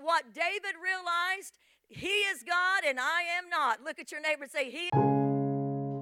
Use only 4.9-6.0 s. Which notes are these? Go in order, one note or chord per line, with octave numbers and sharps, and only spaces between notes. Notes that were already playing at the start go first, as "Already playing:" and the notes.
C#3 G#3 G#5